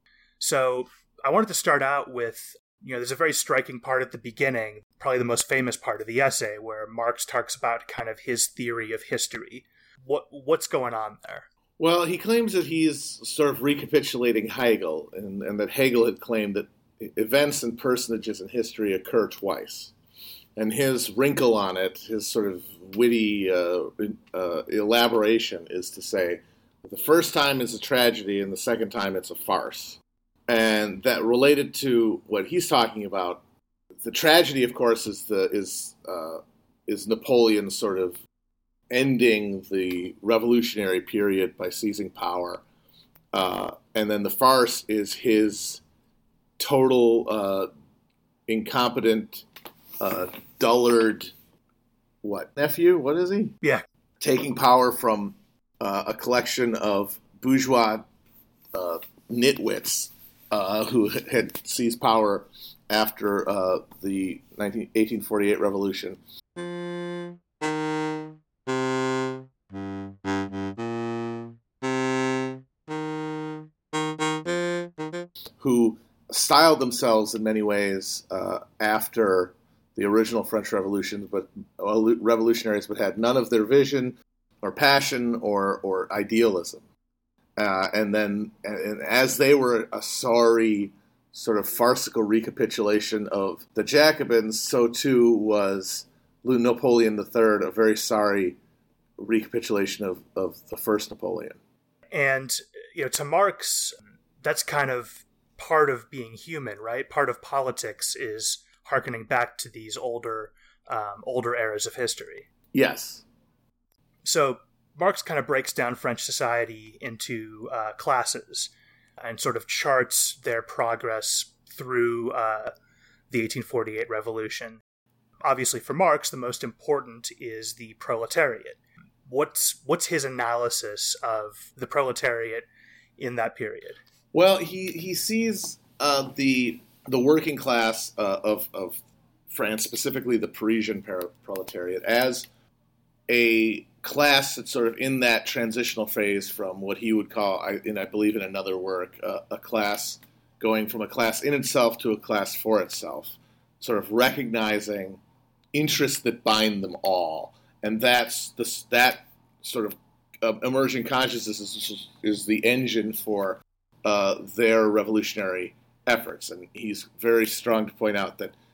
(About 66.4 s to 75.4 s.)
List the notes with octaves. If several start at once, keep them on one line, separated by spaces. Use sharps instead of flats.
F3
D#3
C3
G2
G2
G2
A#2
C3
D#3
D#3
D#3
F3
D#3
F3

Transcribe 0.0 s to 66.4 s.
So, I wanted to start out with you know, there's a very striking part at the beginning, probably the most famous part of the essay, where Marx talks about kind of his theory of history. What what's going on there? Well, he claims that he's sort of recapitulating Hegel, and, and that Hegel had claimed that events and personages in history occur twice. And his wrinkle on it, his sort of witty uh, uh, elaboration, is to say the first time is a tragedy, and the second time it's a farce. And that related to what he's talking about, the tragedy, of course, is the is uh, is Napoleon's sort of ending the revolutionary period by seizing power. Uh, and then the farce is his total uh, incompetent, uh, dullard, what, nephew? What is he? Yeah. Taking power from uh, a collection of bourgeois uh, nitwits uh, who had seized power after the 19, 1848 revolution,